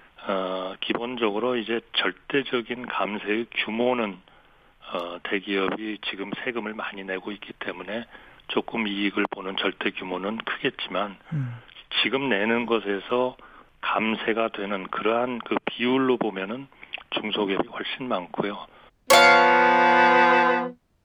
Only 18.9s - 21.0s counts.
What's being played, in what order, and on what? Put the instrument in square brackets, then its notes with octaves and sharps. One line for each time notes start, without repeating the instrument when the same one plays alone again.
[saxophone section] F3 B3 [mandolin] C#5 F5